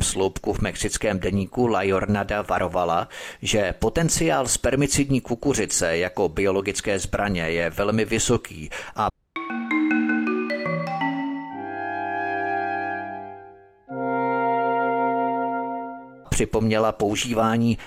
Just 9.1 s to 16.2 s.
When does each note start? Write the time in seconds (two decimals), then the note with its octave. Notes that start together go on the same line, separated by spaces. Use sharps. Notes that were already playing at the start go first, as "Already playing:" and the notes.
9.36 E4
9.50 A#3
9.71 D#4
9.91 A#3
10.09 A#3
10.27 F#4
10.50 D5
10.66 E3
10.87 G5
11.01 C#4
11.52 G2 E4 G4 F5 G5 G#5
13.90 C3 C4 A#4 F5